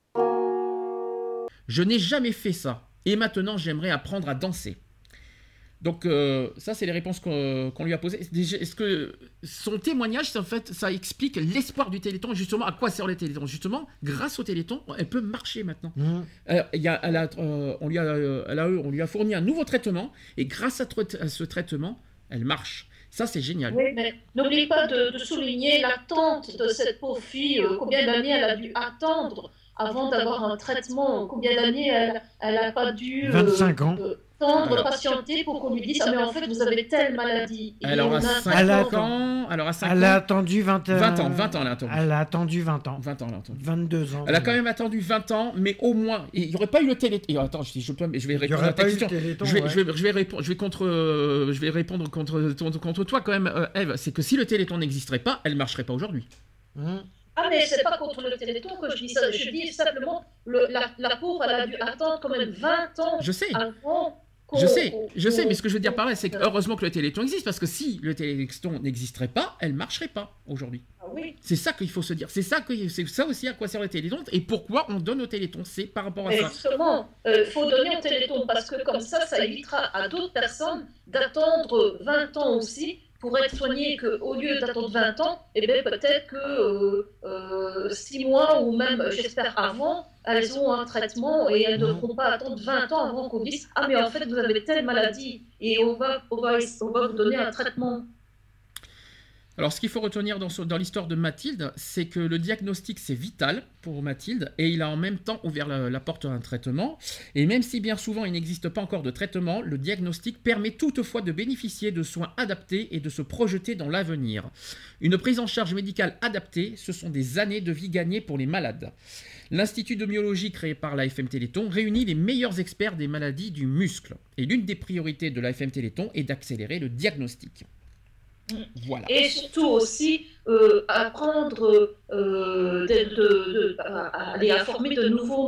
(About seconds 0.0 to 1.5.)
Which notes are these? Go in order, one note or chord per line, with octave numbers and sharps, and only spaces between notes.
A#3 F#4 G#5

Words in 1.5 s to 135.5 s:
Je n'ai jamais fait ça. Et maintenant, j'aimerais apprendre à danser. Donc euh, ça, c'est les réponses qu'on lui a posées. Est-ce que son témoignage, en fait, ça explique l'espoir du Téléthon, justement, à quoi sert le Téléthon? Justement, grâce au Téléthon, elle peut marcher maintenant. Mmh. Euh, il y a- elle a, euh, on, lui a, elle a- on lui a fourni un nouveau traitement, et grâce à ce traitement, elle marche. Ça, c'est génial. Oui, mais n'oublie pas de, de souligner l'attente de cette pauvre fille. euh, combien d'années elle a dû attendre avant d'avoir un traitement Combien d'années elle n'a pas dû euh, 25 ans. euh, attendre, Alors. patienter pour qu'on lui dise Ah, mais en fait, vous avez telle maladie. Et Elle on aura a un 5 Elle a- ans. Elle aura 5 Elle a ans. attendu 20, 20 ans, 20 ans, elle a attendu. Elle a attendu 20 ans. 20 ans, elle a attendu. 22 ans. Elle a quand même attendu 20 ans, mais au moins, il n'y aurait pas eu le télé. et attends, je, je, peux, mais je vais répondre aurait à ta pas eu le question. téléthon. Je vais, ouais. je, vais, je vais répondre, je vais contre, euh, je vais répondre contre, contre, contre toi quand même, euh, Eve. C'est que si le Téléthon n'existerait pas, elle marcherait pas aujourd'hui. Mmh. Ah, mais c'est pas contre le téléthon que je dis ça. Je dis simplement, le, la, la pauvre, elle a dû attendre quand même 20 ans Je sais, avant je sais, je sais, mais ce que je veux dire par là, c'est que heureusement que le Téléthon existe, parce que si le Téléthon n'existerait pas, elle marcherait pas aujourd'hui. Ah oui. C'est ça qu'il faut se dire. C'est ça que c'est ça aussi à quoi sert le Téléthon et pourquoi on donne au Téléthon. C'est par rapport à Mais ça. justement, il faut donner au téléthon parce que comme ça, ça évitera à d'autres personnes d'attendre 20 ans aussi pour être soignées qu'au lieu d'attendre 20 ans, eh bien peut-être que 6 mois ou même, j'espère, avant, elles ont un traitement et elles ne devront pas attendre 20 ans avant qu'on dise Ah, mais en fait, vous avez telle maladie et on va, vous donner un traitement. Alors, ce qu'il faut retenir dans, l'histoire de Mathilde, c'est que le diagnostic, c'est vital pour Mathilde, et il a en même temps ouvert la porte à un traitement. Et même si bien souvent il n'existe pas encore de traitement, le diagnostic permet toutefois de bénéficier de soins adaptés et de se projeter dans l'avenir. Une prise en charge médicale adaptée, ce sont des années de vie gagnées pour les malades. L'Institut de myologie créé par l'AFM Téléthon réunit les meilleurs experts des maladies du muscle. Et l'une des priorités de l'AFM Téléthon est d'accélérer le diagnostic. Voilà. Et surtout aussi euh, apprendre euh, de, de- de- à, à aller informer de nouveaux